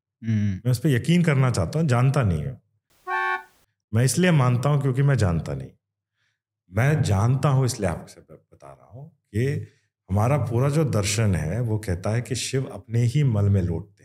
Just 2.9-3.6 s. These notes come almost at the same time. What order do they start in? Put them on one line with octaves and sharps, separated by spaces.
F#4 G5 A5 F#5